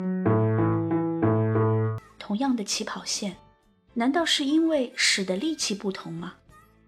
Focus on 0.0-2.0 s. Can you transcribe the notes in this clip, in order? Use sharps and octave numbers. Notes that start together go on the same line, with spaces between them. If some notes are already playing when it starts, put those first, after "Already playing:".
Already playing: F#3
A2
E3
E3
A2
A2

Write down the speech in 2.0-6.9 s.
同样的起跑线，难道是因为使的力气不同吗？